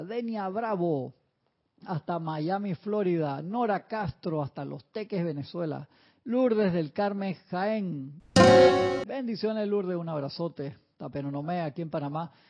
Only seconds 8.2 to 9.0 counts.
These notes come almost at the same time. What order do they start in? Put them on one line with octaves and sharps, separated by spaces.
C4 F4 F#4 C#4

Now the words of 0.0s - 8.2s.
Denia Bravo hasta Miami, Florida. Nora Castro hasta Los Teques, Venezuela. Lourdes del Carmen, Jaén.